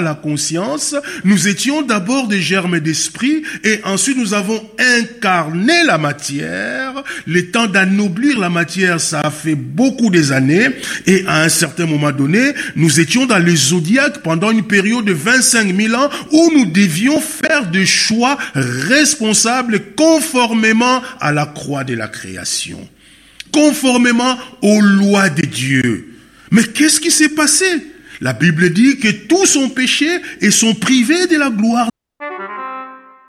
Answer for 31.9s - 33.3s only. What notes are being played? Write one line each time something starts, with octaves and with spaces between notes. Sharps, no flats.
D4
F#4
G3
G#3
C4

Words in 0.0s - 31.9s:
la conscience, nous étions d'abord des germes d'esprit et ensuite nous avons incarné la matière. Le temps d'anoblir la matière, ça a fait beaucoup des années et à un certain moment donné, nous étions dans les zodiaques pendant une période de 25 000 ans où nous devions faire des choix responsables conformément à la croix de la création conformément aux lois de Dieu. Mais qu'est-ce qui s'est passé? La Bible dit que tous ont péché et sont privés de la gloire